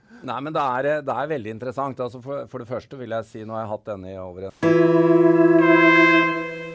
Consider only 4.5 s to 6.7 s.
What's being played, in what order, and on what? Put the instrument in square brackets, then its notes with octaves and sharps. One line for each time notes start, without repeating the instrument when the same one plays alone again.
[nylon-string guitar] E3 [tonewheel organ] E4 [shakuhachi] F4
[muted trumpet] C5